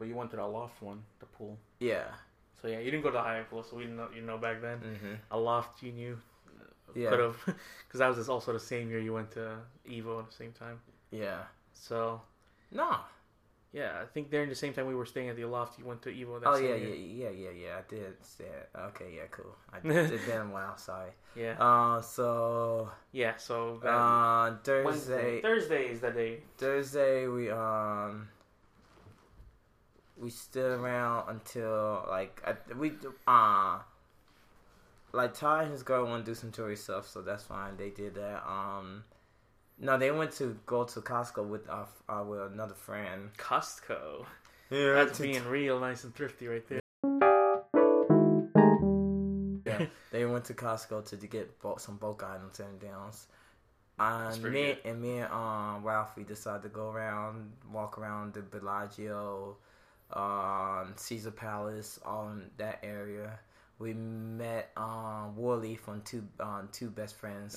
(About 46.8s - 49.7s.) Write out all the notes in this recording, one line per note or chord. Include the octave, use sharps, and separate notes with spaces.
C#4
G4 D5 F5 G#5 D6 D#6
D4 E4 A4 B4 C#5 D5
D#3 G#3 E4 F#4
D#3 G#3 A3 G4 G#5 A#5
D#2 G3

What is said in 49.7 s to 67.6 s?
yeah, they went to Costco to, to get bulk, some bulk items and downs. Pretty me good. and me and um, Ralph, we decided to go around, walk around the Bellagio, um, Caesar Palace, all in that area. We met um, Woolie on two um, two best friends.